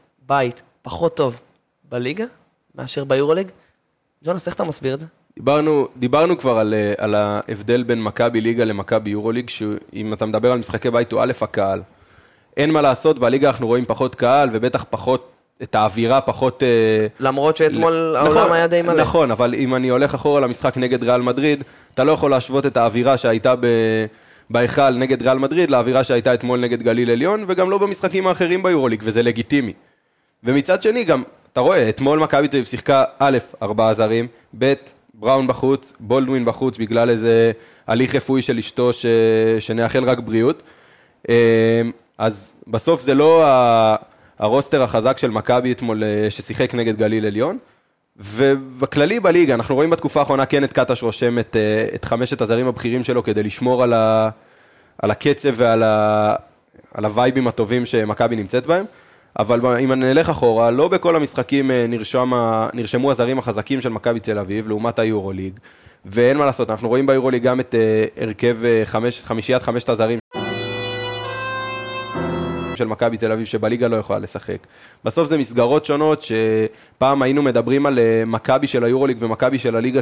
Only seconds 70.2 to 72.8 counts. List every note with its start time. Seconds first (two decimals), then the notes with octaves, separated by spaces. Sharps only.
70.34 B1 A2 G3 B3 F4 B4
71.25 C5
72.15 E1 E2 C3 F3 C4 E5